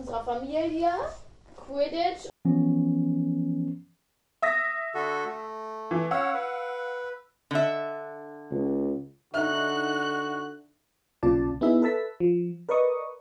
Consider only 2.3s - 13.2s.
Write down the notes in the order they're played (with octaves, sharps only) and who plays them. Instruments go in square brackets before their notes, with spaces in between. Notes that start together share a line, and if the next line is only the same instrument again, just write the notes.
[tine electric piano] E3 F3 B3 C#4
[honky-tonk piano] E5 D#6 A#6
[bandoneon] D3 F#4 A4
A3
[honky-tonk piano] E3
[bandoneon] C#4 C#5 [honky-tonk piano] F5 F#5 E6
[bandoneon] B4
[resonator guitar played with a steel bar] D3 E5
[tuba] C#2
[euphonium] D3 [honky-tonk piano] D#4 E5 [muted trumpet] F#4 [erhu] F#6
[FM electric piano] B1 A#2 C#3 F4 D5 A5
B3 D#4 E4 G#4 E5
A4 B4 E5 A5 B6
F3
A#4 B4 D5 D#5 C#6 D#6